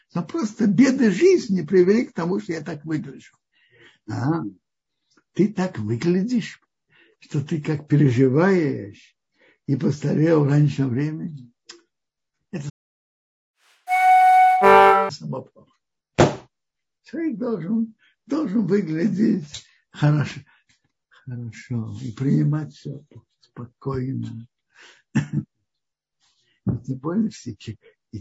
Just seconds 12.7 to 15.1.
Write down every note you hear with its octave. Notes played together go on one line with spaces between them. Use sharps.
F#5
G3 A4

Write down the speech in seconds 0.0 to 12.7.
Но просто беды жизни привели к тому, что я так выгляжу. А, ты так выглядишь, что ты как переживаешь и постарел раньше времени. Это